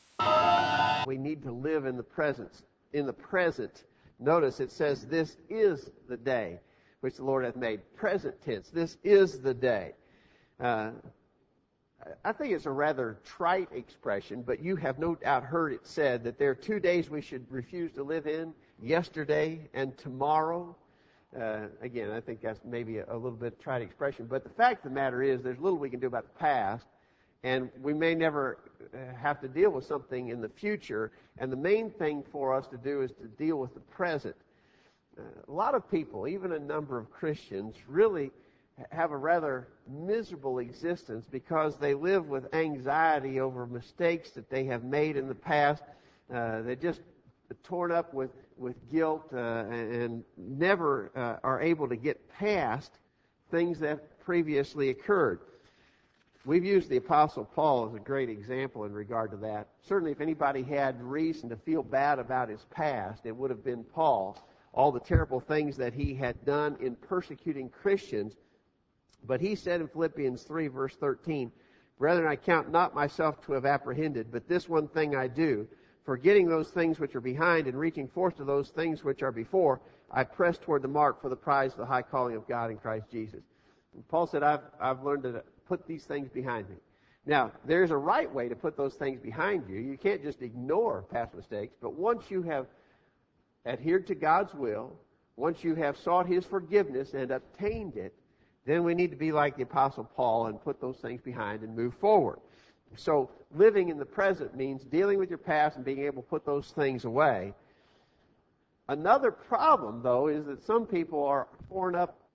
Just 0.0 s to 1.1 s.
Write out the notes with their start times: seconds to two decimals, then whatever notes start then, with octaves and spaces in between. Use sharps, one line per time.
0.19 G#2 E6
0.26 A2 D#5 D#6
0.36 E6
0.41 F5 F6
0.58 F#5 F#6
0.74 F#5 F#6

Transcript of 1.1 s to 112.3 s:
we need to live in the present. In the present, notice it says, "This is the day which the Lord hath made." Present tense. This is the day. Uh, I think it's a rather trite expression, but you have no doubt heard it said that there are two days we should refuse to live in: yesterday and tomorrow. Uh, again, I think that's maybe a, a little bit trite expression, but the fact of the matter is there's little we can do about the past, and we may never uh, have to deal with something in the future, and the main thing for us to do is to deal with the present. Uh, a lot of people, even a number of Christians, really have a rather miserable existence because they live with anxiety over mistakes that they have made in the past. Uh, they're just torn up with with guilt uh, and never uh, are able to get past things that previously occurred. We've used the Apostle Paul as a great example in regard to that. Certainly, if anybody had reason to feel bad about his past, it would have been Paul. All the terrible things that he had done in persecuting Christians. But he said in Philippians 3 verse 13, Brethren, I count not myself to have apprehended, but this one thing I do, forgetting those things which are behind and reaching forth to those things which are before, I press toward the mark for the prize of the high calling of God in Christ Jesus. And Paul said, I've, I've learned to put these things behind me. Now, there's a right way to put those things behind you. You can't just ignore past mistakes, but once you have adhered to God's will, once you have sought His forgiveness and obtained it, then we need to be like the apostle Paul and put those things behind and move forward. So living in the present means dealing with your past and being able to put those things away. Another problem, though, is that some people are torn up